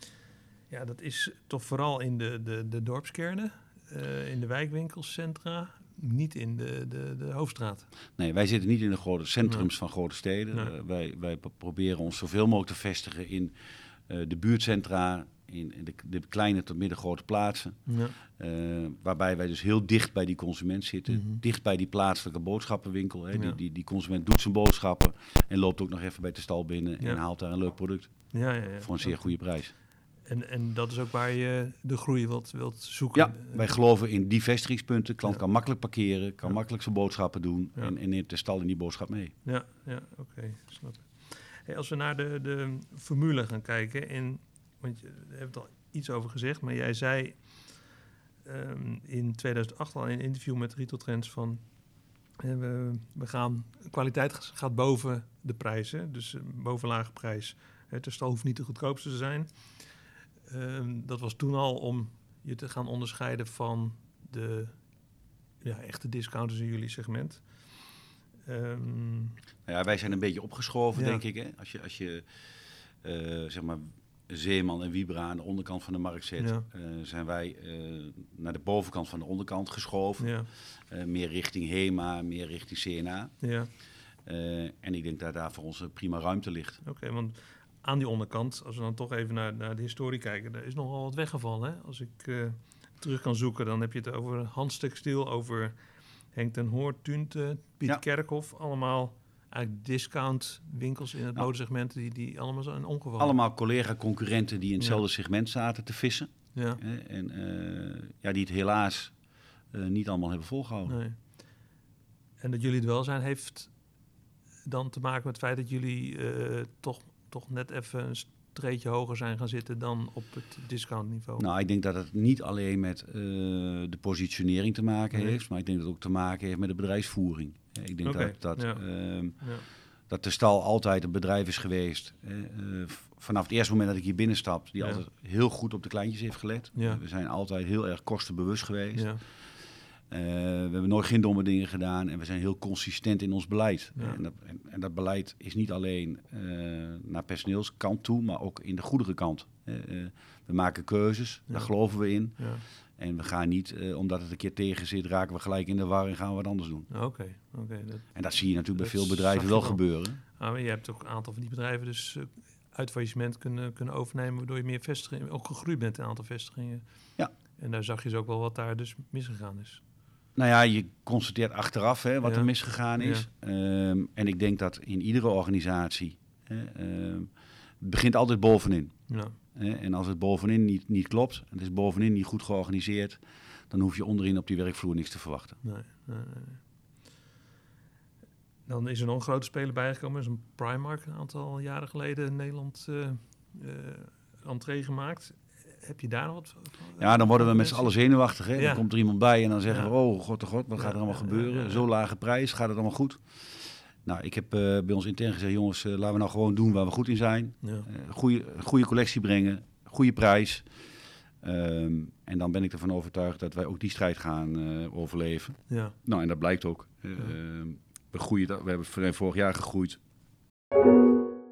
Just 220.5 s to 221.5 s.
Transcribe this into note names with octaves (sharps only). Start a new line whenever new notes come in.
B3 F#4 G#4 A#4 C#5